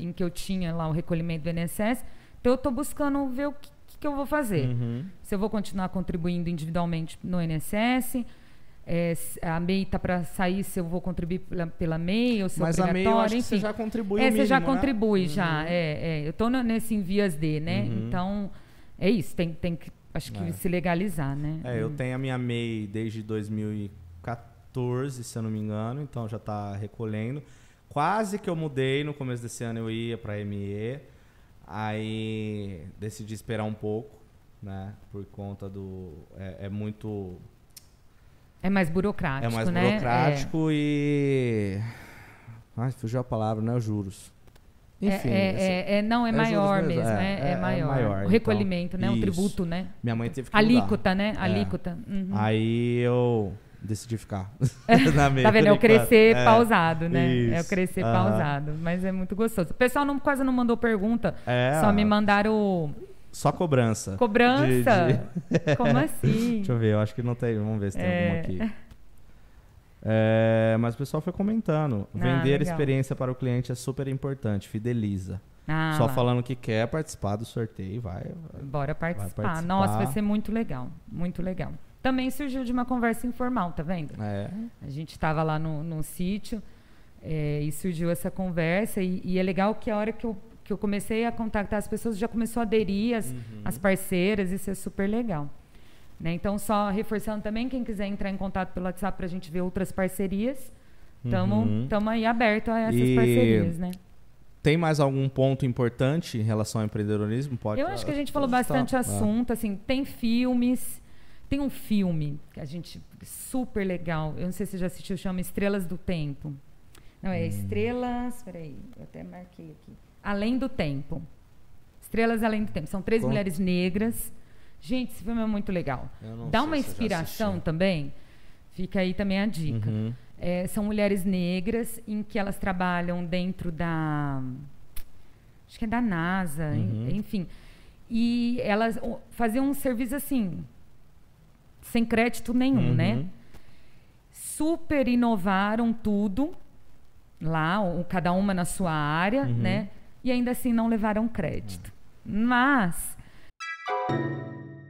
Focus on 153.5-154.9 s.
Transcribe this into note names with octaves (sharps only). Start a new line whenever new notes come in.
E6 G#6 B6 D7
G#4 C5 F#5 B5 D6
G2 A#2 C#3 E4 A#6